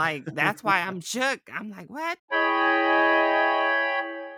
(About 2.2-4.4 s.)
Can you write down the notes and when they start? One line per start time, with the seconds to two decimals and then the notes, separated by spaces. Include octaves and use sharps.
2.32 E4 G#4 C#5 D#5 G5 G#5 B5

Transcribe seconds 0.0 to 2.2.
Like that's why I'm shook. I'm like, what?